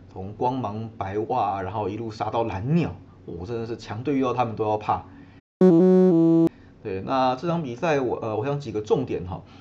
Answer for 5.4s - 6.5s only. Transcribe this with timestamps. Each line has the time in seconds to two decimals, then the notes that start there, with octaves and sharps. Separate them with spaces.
5.61 F#3
5.70 E3
5.79 F#3
6.11 E3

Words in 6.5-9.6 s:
对，那这场比赛我呃我想几个重点哈。